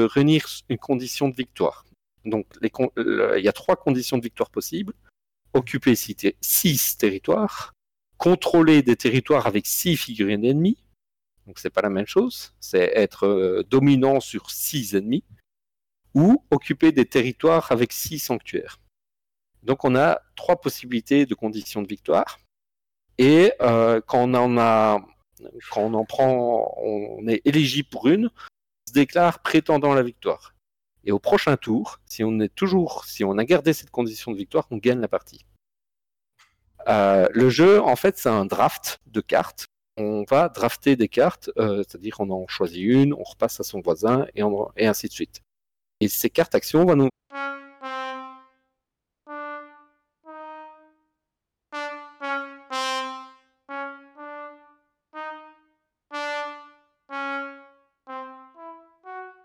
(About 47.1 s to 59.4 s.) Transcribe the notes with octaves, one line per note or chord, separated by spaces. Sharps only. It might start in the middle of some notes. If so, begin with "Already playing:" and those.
C#4
C4
D4
D#4
D4
C#4
C4
C#4
D4
D#4
D4
C#4
C4
E4
F#4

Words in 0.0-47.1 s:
réunir une condition de victoire. Donc, il y a trois conditions de victoire possibles. Occuper six, territoires, contrôler des territoires avec six figurines ennemies donc c'est pas la même chose, c'est être dominant sur six ennemis, ou occuper des territoires avec six sanctuaires. Donc on a trois possibilités de conditions de victoire. Et euh, quand on en a, quand on en prend, on est éligible pour une, on se déclare prétendant la victoire. Et au prochain tour, si on est toujours, si on a gardé cette condition de victoire, on gagne la partie. Euh, le jeu, en fait, c'est un draft de cartes. On va drafter des cartes, euh, c'est-à-dire on en choisit une, on repasse à son voisin et, et ainsi de suite. Et ces cartes actions,